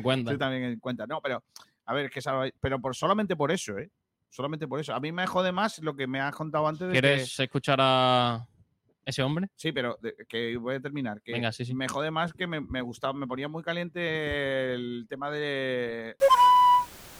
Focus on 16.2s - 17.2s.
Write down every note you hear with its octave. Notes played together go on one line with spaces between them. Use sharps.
C#5
C6
B5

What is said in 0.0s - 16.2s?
cuenta. Sí, también en cuenta. No, pero a ver, es que pero por solamente por eso, ¿eh? Solamente por eso. A mí me jode más lo que me has contado antes de que- ¿Quieres escuchar a ese hombre? Sí, pero de- que voy a terminar. Que Venga, sí, sí. Me jode más que me, me gustaba, me ponía muy caliente el tema de,